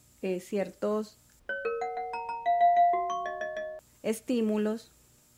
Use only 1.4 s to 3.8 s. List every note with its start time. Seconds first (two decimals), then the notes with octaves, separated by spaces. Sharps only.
1.49 C#5
1.65 A#4
1.81 F#5
1.97 F#5
2.13 A#5
2.29 A#5
2.46 F5
2.61 F5
2.77 F5
2.93 F#4
3.10 C#6
3.26 D#5
3.41 D#5
3.57 D#5